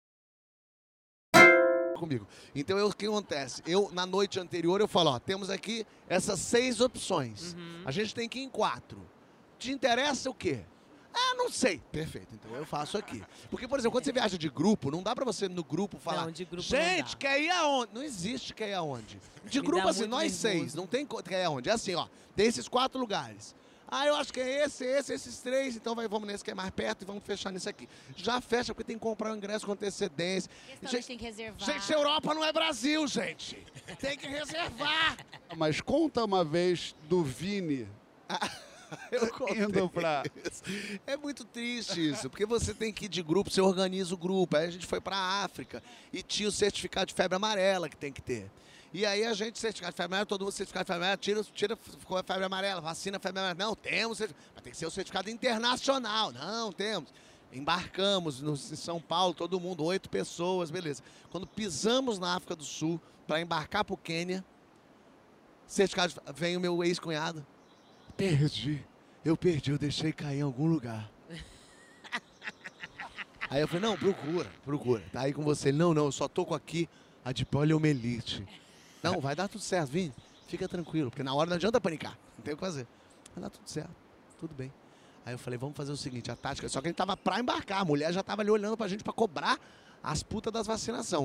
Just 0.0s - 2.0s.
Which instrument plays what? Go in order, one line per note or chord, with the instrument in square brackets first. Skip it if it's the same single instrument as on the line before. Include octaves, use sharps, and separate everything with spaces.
[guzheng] E4 F4 C5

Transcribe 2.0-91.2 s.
comigo. Então, eu- o que acontece? Eu, na noite anterior, eu falo, ó, temos aqui essas seis opções. A gente tem que ir em quatro. Te interessa o quê? Ah, não sei. Perfeito, então eu faço aqui. Porque, por exemplo, quando você viaja de grupo, não dá pra você no grupo falar, Não, de grupo não gente, dá. quer ir aonde? Não existe quer ir aonde. De Me grupo, assim, nós nervoso. seis, não tem quer ir aonde. É assim, ó, tem esses quatro lugares. Ah, eu acho que é esse, esse, esses três, então vai, vamos nesse que é mais perto e vamos fechar nesse aqui. Já fecha porque tem que comprar o ingresso com antecedência. Gente, tem que reservar. gente, Europa não é Brasil, gente. Tem que reservar. Mas conta uma vez do Vini indo pra. É muito triste isso, porque você tem que ir de grupo, você organiza o grupo. Aí a gente foi pra África e tinha o certificado de febre amarela que tem que ter. E aí a gente, certificado de febre amarela, todo mundo certificado de febre amarela, tira, tira ficou a febre amarela, vacina febre amarela. Não, temos, certificado. mas tem que ser o certificado internacional. Não, temos. Embarcamos no, em São Paulo, todo mundo, oito pessoas, beleza. Quando pisamos na África do Sul para embarcar pro Quênia, certificado, de- vem o meu ex-cunhado. Perdi. Eu perdi, eu deixei cair em algum lugar. Aí eu falei, não, procura, procura. Tá aí com você. Não, não, eu só tô com aqui a de poliomielite. Não, vai dar tudo certo, Vini. Fica tranquilo, porque na hora não adianta panicar. Não tem o que fazer. Vai dar tudo certo, tudo bem. Aí eu falei, vamos fazer o seguinte, a tática. Só que a gente tava pra embarcar, a mulher já tava ali olhando pra gente pra cobrar as putas das vacinação.